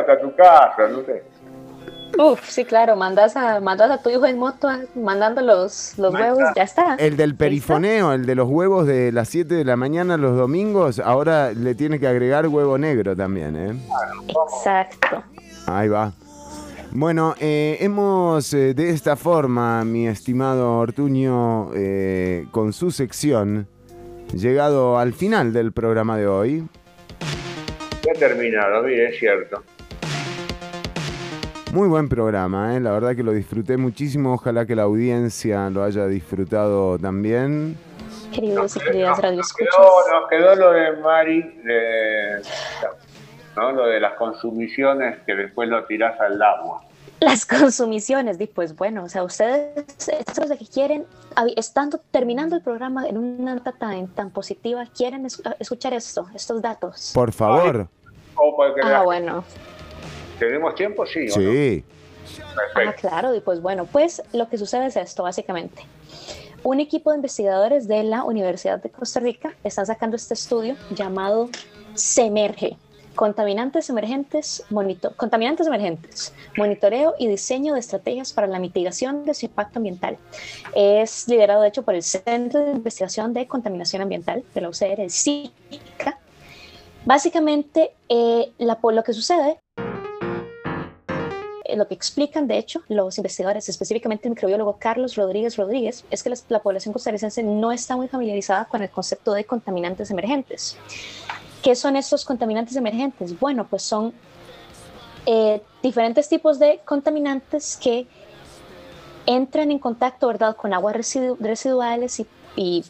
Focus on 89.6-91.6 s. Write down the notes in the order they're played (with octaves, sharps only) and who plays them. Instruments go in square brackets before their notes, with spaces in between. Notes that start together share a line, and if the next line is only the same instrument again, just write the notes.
[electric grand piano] C2 A#2 F3 A#4
G#4
G4
G#4
C2 A#2 F3 A#4
G1 F2 D#3
G1 F2 D#3 C5
A#4
G4
G#4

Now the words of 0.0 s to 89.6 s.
hasta tu casa, no sé. Uf, sí, claro, mandas a, mandas a tu hijo en moto mandando los, los huevos, ya está. El del perifoneo, el de los huevos de las 7 de la mañana los domingos, ahora le tiene que agregar huevo negro también, ¿eh? Exacto. Ahí va. Bueno, eh, hemos eh, de esta forma, mi estimado Ortuño, eh, con su sección, llegado al final del programa de hoy. Ya terminado, mire, es cierto. Muy buen programa, la verdad que lo disfruté muchísimo. Ojalá que la audiencia lo haya disfrutado también. Queridos y queridas radioescuchas. Nos quedó lo de Mari, de, ¿no? lo de las consumiciones que después lo tirás al agua. Las consumiciones, pues bueno, o sea, ustedes, estos de que quieren, estando terminando el programa en una nota tan, tan positiva, quieren escuchar esto, estos datos. Por favor. ah, bueno. ¿Tenemos tiempo? Sí. Sí. Ah, claro, y pues bueno, pues lo que sucede es esto, básicamente. Un equipo de investigadores de la Universidad de Costa Rica está sacando este estudio llamado SEMERGE, Contaminantes emergentes, contaminantes emergentes, monitoreo y diseño de estrategias para la mitigación de su impacto ambiental. Es liderado, de hecho, por el Centro de Investigación de Contaminación Ambiental de la UCR, el CICA. Básicamente, eh, lo que sucede,